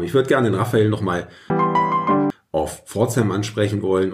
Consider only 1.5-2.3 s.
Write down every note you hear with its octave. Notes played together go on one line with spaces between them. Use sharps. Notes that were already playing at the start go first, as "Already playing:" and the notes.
Already playing: E3 G3 B3
C6
B5
C6
D3 G3 D4 C6